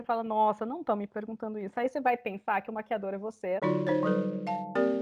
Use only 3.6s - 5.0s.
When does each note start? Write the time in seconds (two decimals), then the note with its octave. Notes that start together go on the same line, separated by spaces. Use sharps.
3.62 D3 F#3 D#4 F4 F#4 D5
3.87 D#4 C5 C#5
4.03 F#3 G3 A4 B4
4.47 F5 A5
4.75 A#3 C4 G4 A#4 D5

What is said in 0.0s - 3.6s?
você fala, nossa, não estão me perguntando isso. Aí você vai pensar que o maquiador é você,